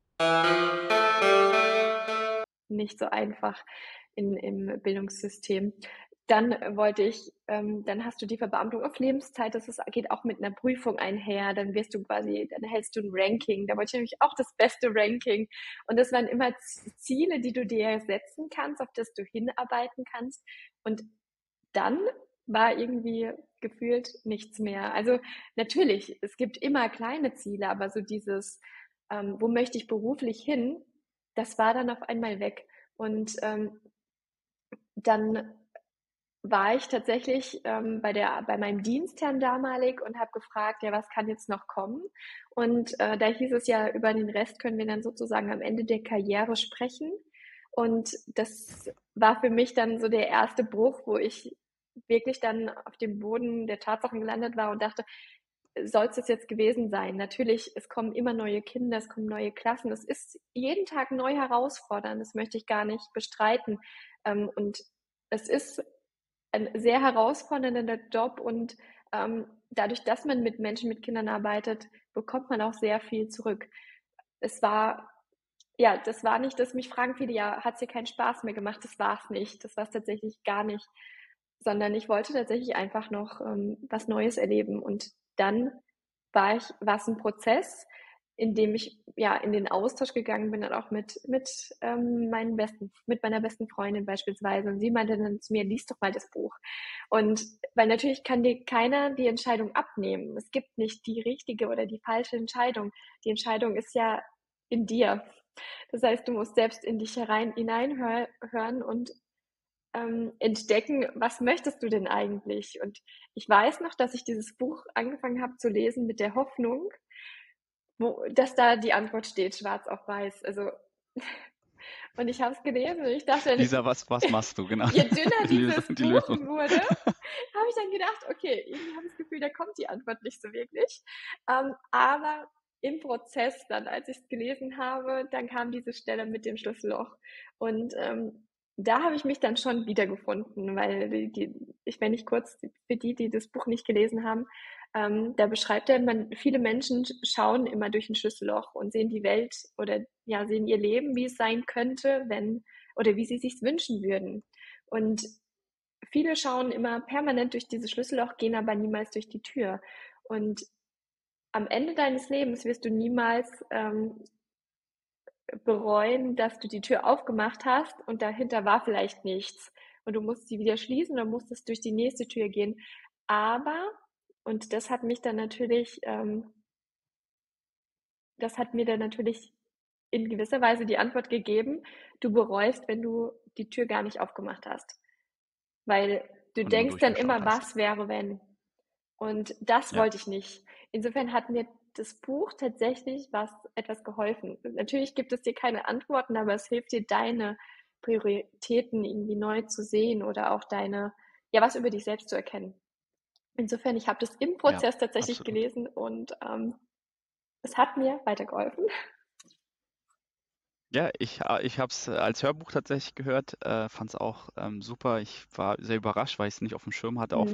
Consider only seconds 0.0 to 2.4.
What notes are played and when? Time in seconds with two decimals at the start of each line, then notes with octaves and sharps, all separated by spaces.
0.20 E3
0.43 F3
0.90 A3
1.21 G3
1.53 A3
2.08 A3